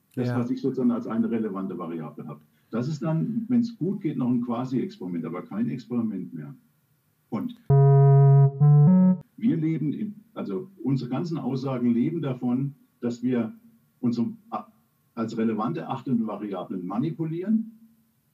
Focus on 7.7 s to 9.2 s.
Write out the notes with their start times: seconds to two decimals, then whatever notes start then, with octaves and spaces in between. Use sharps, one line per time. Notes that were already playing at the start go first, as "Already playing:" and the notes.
Already playing: C#3
8.60 D3
8.87 F#3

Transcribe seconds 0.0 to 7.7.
das, ja. was ich sozusagen als eine relevante Variable habe. Das ist dann, wenn es gut geht, noch ein Quasi-Experiment, aber kein Experiment mehr. Und